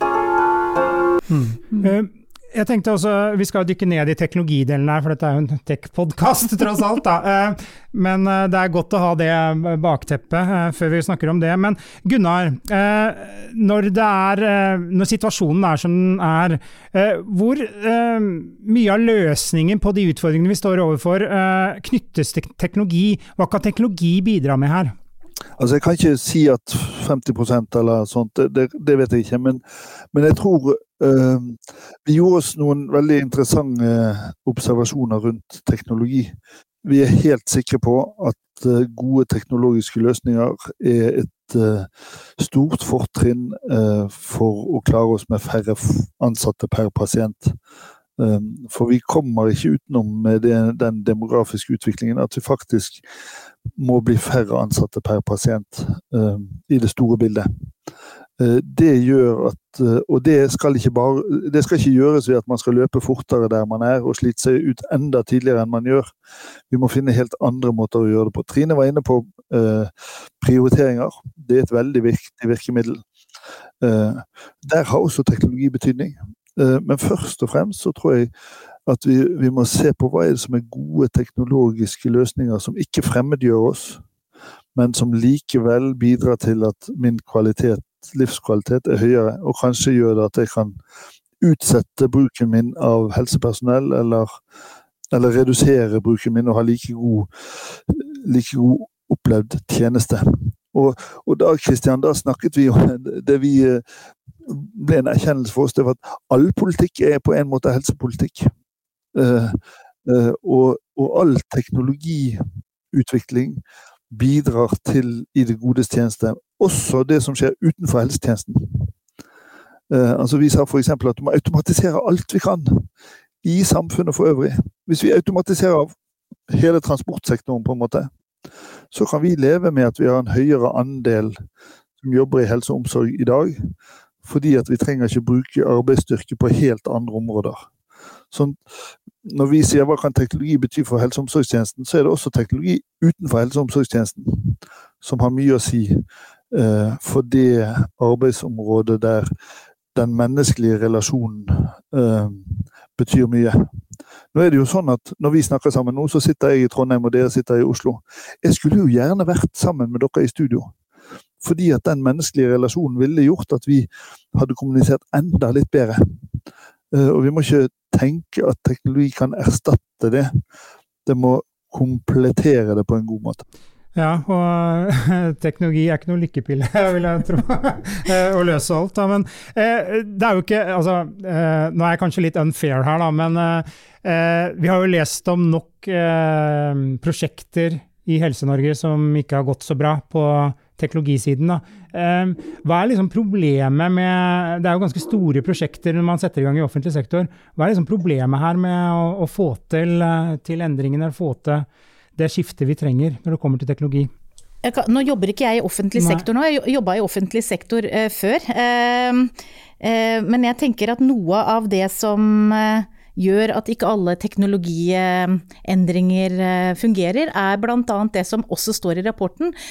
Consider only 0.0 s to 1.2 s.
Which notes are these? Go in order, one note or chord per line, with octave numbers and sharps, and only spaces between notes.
A#3 C#4 F4 G#4
A4
B4
F3 A#3 C#4 F4 C5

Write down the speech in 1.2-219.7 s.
Mm. Jeg tenkte også, Vi skal dykke ned i teknologidelen her, for dette er jo en tech-podkast, tross alt. da. Eh, men eh, det er godt å ha det bakteppet eh, før vi snakker om det. Men Gunnar, når, er, når situasjonen er som den er, hvor mye av løsningen på de utfordringene vi står overfor, knyttes til teknologi? Hva kan teknologi bidra med her? Altså, Jeg kan ikke si at 50% eller sånt, det, det, vet jeg ikke. Men, men jeg tror vi gjorde oss noen veldig interessante observasjoner rundt teknologi. Vi er helt sikre på at uh, gode teknologiske løsninger er et uh, stort fortrinn for å klare oss med færre ansatte per pasient. Ehm, for vi kommer ikke utenom med den demografiske utviklingen at vi faktisk må bli færre ansatte per pasient ehm, i det store bildet. Eh, det gjør at eh, Og det skal, ikke bare, det skal ikke gjøres ved at man skal løpe fortere der man er og slite seg ut enda tidligere enn man gjør. Vi må finne helt andre måter å gjøre det på. Trine var inne på eh, prioriteringer. Det er et veldig viktig virkemiddel. Der har også teknologi betydning. Eh, men først og fremst så tror jeg at vi, vi, må se på hva er det som er gode teknologiske løsninger som ikke fremmedgjør oss, men som likevel bidrar til at min kvalitet, livskvalitet er høyere, og kanskje gjør det at jeg kan utsette bruken min av helsepersonell, eller, eller redusere bruken min og ha like god, like god opplevd tjeneste. Og, og da Christian, da snakket vi om det vi ble en erkjennelse for oss, det var at all politikk er på en måte helsepolitikk. Uh, uh, og, og, all teknologiutvikling bidrar til i det godes tjeneste. Også det som skjer utenfor helsetjenesten. Uh, altså Vi sa f.eks. at vi må automatisere alt vi kan i samfunnet for øvrig. Hvis vi automatiserer hele transportsektoren, på en måte, så kan vi leve med at vi har en høyere andel som jobber i helse og omsorg i dag, fordi at vi trenger ikke bruke arbeidsstyrke på helt andre områder. Sånn, når vi sier hva kan teknologi bety for helse- og omsorgstjenesten, så er det også teknologi utenfor helse- og omsorgstjenesten som har mye å si eh, for det arbeidsområdet der den menneskelige relasjonen eh, betyr mye. Nå er det jo sånn at Når vi snakker sammen nå, så sitter jeg i Trondheim og dere sitter i Oslo. Jeg skulle jo gjerne vært sammen med dere i studio. Fordi at den menneskelige relasjonen ville gjort at vi hadde kommunisert enda litt bedre. Eh, og vi må ikke tenke at teknologi kan erstatte det. Det må komplettere det på en god måte. Ja, og teknologi er ikke noe lykkepille, vil jeg tro, å løse alt. Da. Men eh, det er jo ikke altså, eh, Nå er jeg kanskje litt unfair her, da, men eh, vi har jo lest om nok prosjekter i Helse-Norge som ikke har gått så bra på teknologisiden. Da. Eh, hva er liksom problemet med Det er jo ganske store prosjekter man setter i gang i offentlig sektor. Hva er liksom problemet her med å, å få til, eh, til endringene, få til det skiftet vi trenger når det kommer til teknologi? Kan, nå jobber ikke jeg i offentlig Nei. sektor nå, jeg jobba i offentlig sektor uh, før. Uh, uh, men jeg tenker at noe av det som gjør at ikke alle teknologiendringer eh, fungerer, er bl.a. det som også står i rapporten.